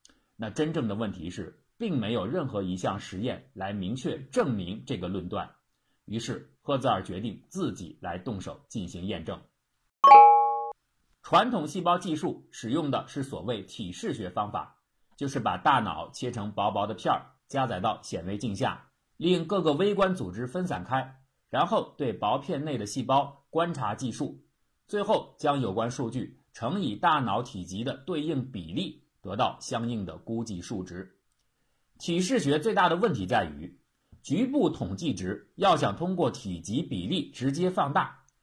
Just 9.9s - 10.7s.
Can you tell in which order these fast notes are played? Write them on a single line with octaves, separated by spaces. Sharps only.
C#6 D5 G#5 A#4